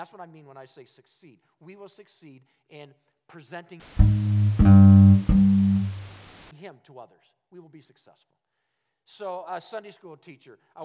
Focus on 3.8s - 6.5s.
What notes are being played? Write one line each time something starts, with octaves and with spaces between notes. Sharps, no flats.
G#2
G#2
G2
G2